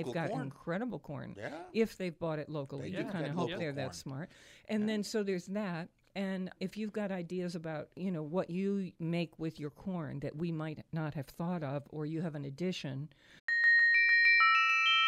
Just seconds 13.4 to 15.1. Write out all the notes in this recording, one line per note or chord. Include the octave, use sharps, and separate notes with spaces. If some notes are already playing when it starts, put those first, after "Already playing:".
A#6
A#6
A#6
D7
A#6
D7
E6
E7
E7
G7